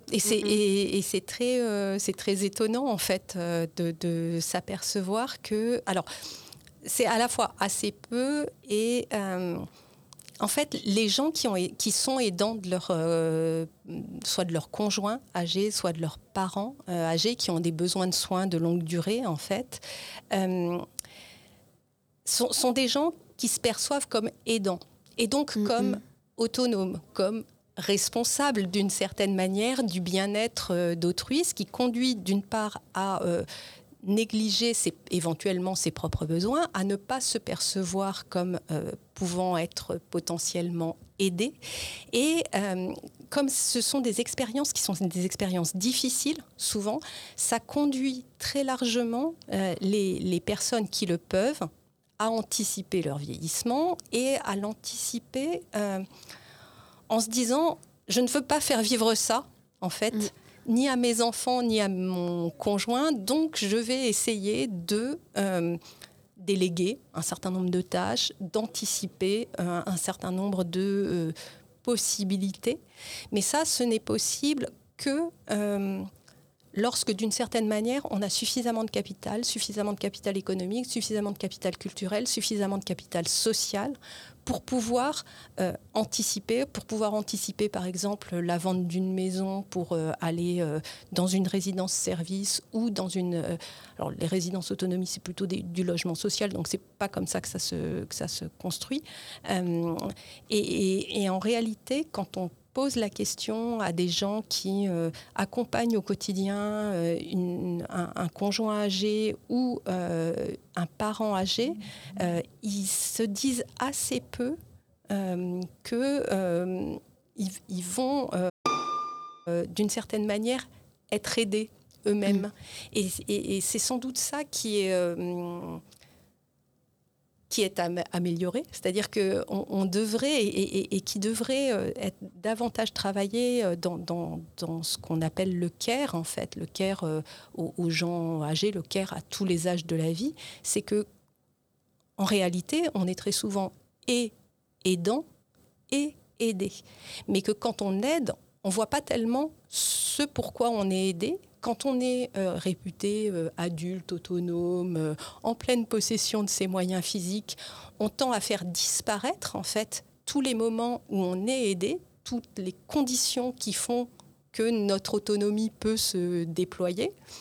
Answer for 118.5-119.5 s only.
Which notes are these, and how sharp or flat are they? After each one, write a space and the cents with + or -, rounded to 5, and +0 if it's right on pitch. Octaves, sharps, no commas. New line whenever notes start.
D6 +35